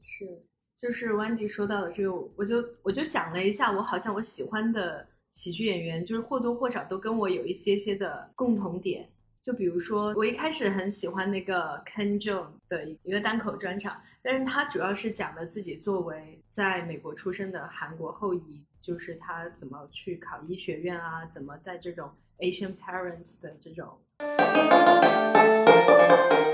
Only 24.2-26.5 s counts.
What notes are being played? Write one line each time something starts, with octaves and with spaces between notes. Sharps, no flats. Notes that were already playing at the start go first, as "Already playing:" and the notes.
Already playing: D4
A3 G4
D#4
D4 F4
F4
A3 G4
A3 A4
F3 A#4
D5
F3
C5
D#3 A#4